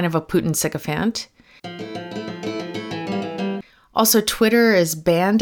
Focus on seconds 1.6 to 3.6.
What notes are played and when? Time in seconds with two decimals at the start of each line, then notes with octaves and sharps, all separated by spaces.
1.64 F3
1.79 A3 E4
1.95 F3
2.11 A3 E4
2.28 F3
2.43 A3 E4
2.60 F3
2.74 A3 E4
2.91 E3
3.07 G3 A#3
3.22 E3
3.38 G3 A#3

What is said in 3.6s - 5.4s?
Also, Twitter is banned